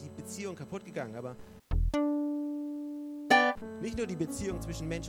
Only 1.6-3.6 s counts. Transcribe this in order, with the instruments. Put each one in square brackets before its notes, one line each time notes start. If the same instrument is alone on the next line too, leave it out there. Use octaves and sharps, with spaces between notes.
[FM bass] E1
D4
[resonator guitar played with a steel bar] B3 D5 G5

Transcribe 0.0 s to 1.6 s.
die Beziehungen kaputt gegangen. Aber